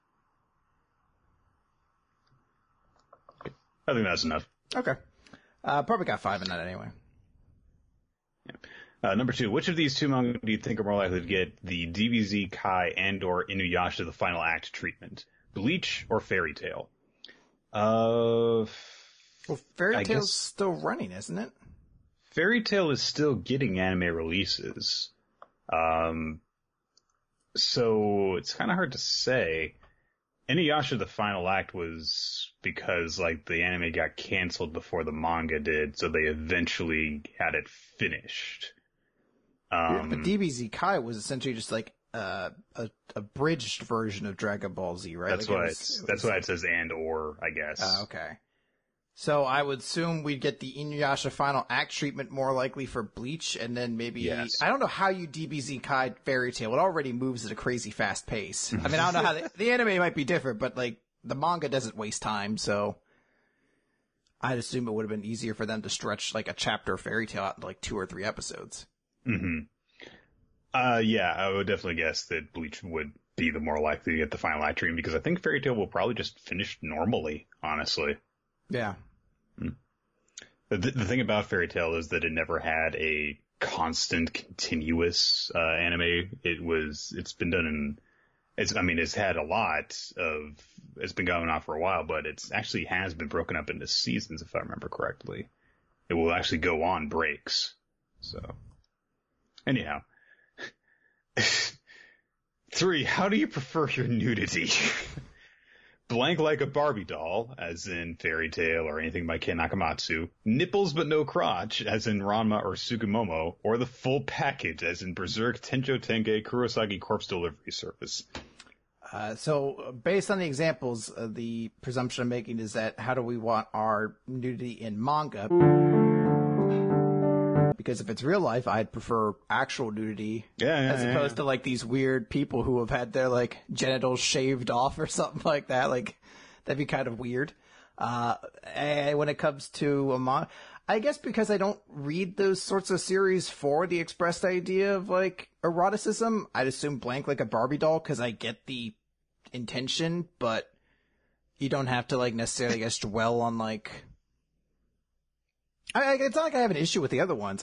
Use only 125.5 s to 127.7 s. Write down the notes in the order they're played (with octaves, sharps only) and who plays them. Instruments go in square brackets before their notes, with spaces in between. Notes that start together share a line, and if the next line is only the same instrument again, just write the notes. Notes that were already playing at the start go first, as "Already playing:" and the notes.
Already playing: [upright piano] F3
D3
A3
D3
G3
D3
D4
D3